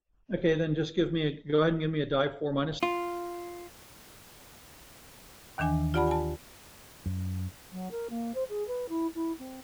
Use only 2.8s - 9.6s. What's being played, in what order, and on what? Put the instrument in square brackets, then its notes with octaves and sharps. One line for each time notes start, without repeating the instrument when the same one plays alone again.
[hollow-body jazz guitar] F4
[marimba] D#2 D#3 E3 D4 G#5
F4 G4 D5 F#5 A5 B5
G#5 A5
[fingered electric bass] F#2
[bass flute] F#3
A#4
A#3
C5
G#4
B4
E4
E4
C4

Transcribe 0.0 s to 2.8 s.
Okay, then just give me a, go ahead and give me a die four minus